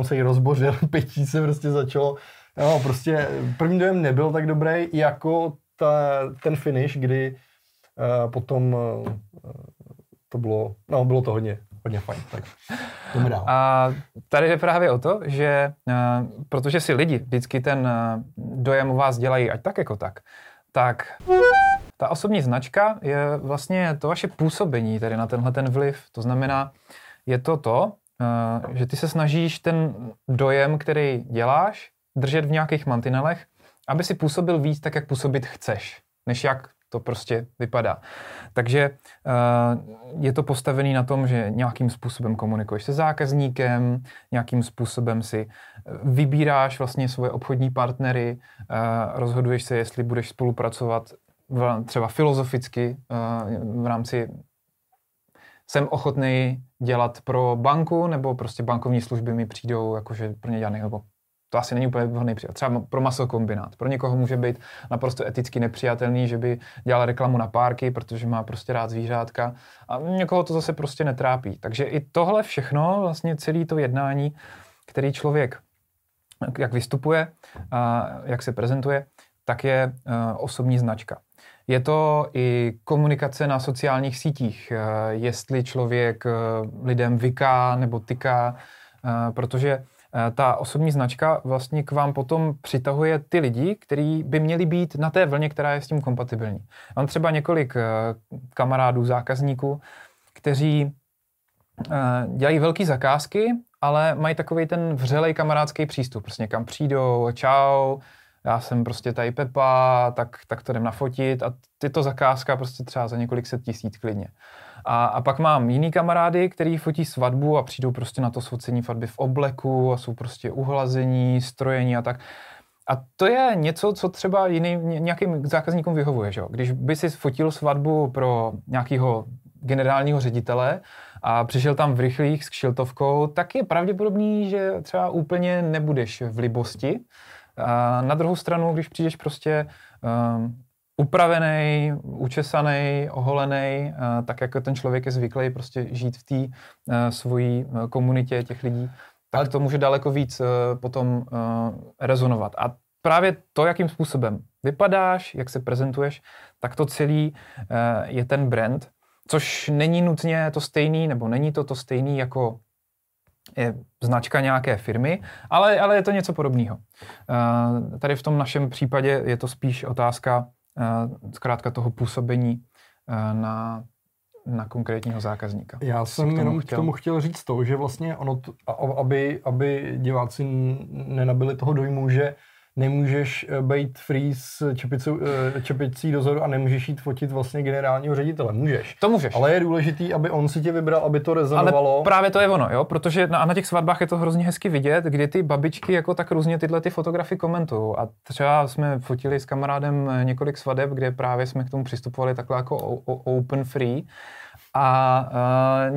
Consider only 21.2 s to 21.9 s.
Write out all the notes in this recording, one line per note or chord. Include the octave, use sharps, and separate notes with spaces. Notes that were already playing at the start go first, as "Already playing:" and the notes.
F#4
B4
G5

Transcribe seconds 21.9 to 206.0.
ta osobní značka je vlastně to vaše působení tedy na tenhle ten vliv. To znamená, je to to, že ty se snažíš ten dojem, který děláš, držet v nějakých mantinelech, aby si působil víc tak, jak působit chceš, než jak to prostě vypadá. Takže uh, je to postavený na tom, že nějakým způsobem komunikuješ se zákazníkem, nějakým způsobem si eh, vybíráš vlastně svoje obchodní partnery, uh, rozhoduješ se, jestli budeš spolupracovat třeba filozoficky v rámci jsem ochotný dělat pro banku, nebo prostě bankovní služby mi přijdou jakože pro ně dělat, nebo to asi není úplně vhodný příklad. Třeba pro masokombinát. Pro někoho může být naprosto eticky nepřijatelný, že by dělal reklamu na párky, protože má prostě rád zvířátka. A někoho to zase prostě netrápí. Takže i tohle všechno, vlastně celý to jednání, který člověk jak vystupuje, a jak se prezentuje, tak je uh, osobní značka. Je to i komunikace na sociálních sítích, uh, jestli člověk uh, lidem vyká nebo tyká, protože Eh, ta osobní značka vlastně k vám potom přitahuje ty lidi, kteří by měli být na té vlně, která je s tím kompatibilní. Mám třeba několik eh, kamarádů, zákazníků, kteří eh, dělají velké zakázky, ale mají takový ten vřelej kamarádský přístup. Prostě někam přijdou, čau, já jsem prostě tady Pepa, tak, tak to jdem nafotit a tyto zakázka prostě třeba za několik set tisíc klidně. A, a pak mám jiný kamarády, který fotí svatbu a přijdou prostě na to sfocení svatby v obleku a jsou prostě uhlazení, strojení a tak. A to je něco, co třeba jiný, nějakým zákazníkům vyhovuje. Že? Když by si fotil svatbu pro nějakého generálního ředitele a přišel tam v rychlých s kšiltovkou, tak je pravděpodobný, že třeba úplně nebudeš v libosti, A na druhou stranu, když přijdeš prostě um, upravený, učesaný, oholený, uh, tak jako ten člověk je zvyklý prostě žít v té uh, svojí uh, komunitě těch lidí, tak Ale... to může daleko víc uh, potom uh, rezonovat. A právě to, jakým způsobem vypadáš, jak se prezentuješ, tak to celý uh, je ten brand, což není nutně to stejný, nebo není to to stejný jako je značka nějaké firmy, ale, ale je to něco podobného. Uh, tady v tom našem případě je to spíš otázka uh, zkrátka toho působení uh, na, na konkrétního zákazníka. Já jsem k jenom chtěl... k tomu chtěl říct to, že vlastně ono, to, aby, aby diváci nenabili toho dojmu, že nemůžeš eh, být free s čepicou, eh, čepicí dozoru a nemůžeš jít fotit vlastně generálního ředitele. Můžeš. To můžeš. Ale je důležitý, aby on si tě vybral, aby to rezonovalo. Ale právě to je ono, jo, protože na, na těch svatbách je to hrozně hezky vidět, kdy ty babičky jako tak různě tyhle ty fotografie komentují. A třeba jsme fotili s kamarádem eh, několik svadeb, kde právě jsme k tomu přistupovali takhle jako open free. A uh,